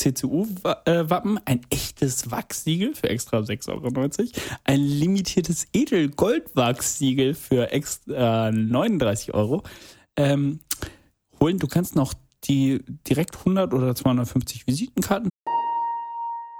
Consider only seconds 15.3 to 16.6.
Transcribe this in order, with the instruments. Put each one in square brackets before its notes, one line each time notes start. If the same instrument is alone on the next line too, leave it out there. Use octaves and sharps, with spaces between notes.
[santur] A#5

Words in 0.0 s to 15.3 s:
CCU-Wappen, ein echtes Wachssiegel für extra 6,90 Euro, ein limitiertes Edel-Goldwachssiegel für extra 39 Euro ähm, holen. Du kannst noch die direkt 100 oder 250 Visitenkarten